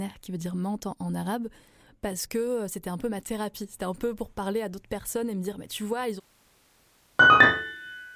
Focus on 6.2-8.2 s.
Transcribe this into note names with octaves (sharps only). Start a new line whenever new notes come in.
F#6
D#6
A6